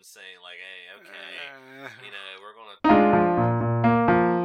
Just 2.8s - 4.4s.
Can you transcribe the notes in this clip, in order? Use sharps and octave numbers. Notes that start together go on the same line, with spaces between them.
D#4
G#3 D4 F4
F3
A#2
A#2
A#3
F3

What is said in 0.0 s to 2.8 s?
saying like, hey, okay, you know, we're gonna